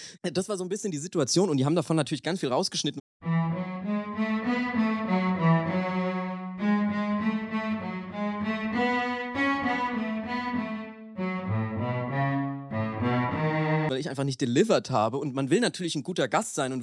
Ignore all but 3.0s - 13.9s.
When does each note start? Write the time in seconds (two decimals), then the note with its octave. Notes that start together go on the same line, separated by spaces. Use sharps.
3.23 E3
3.53 F#3
3.83 G#3
4.15 A3
4.45 B3
4.76 A3
5.07 F#3
5.37 E3
5.67 F#3
6.58 G#3
6.90 G#3
7.21 A3
7.50 A3
7.81 F#3
8.11 G#3
8.42 A3
8.73 B3
9.34 C#4
9.64 B3
9.95 A3
10.26 B3
10.56 A3
11.17 F#3
11.48 A2
11.78 B2
12.10 C#3
12.71 A2
13.01 B2
13.31 D#3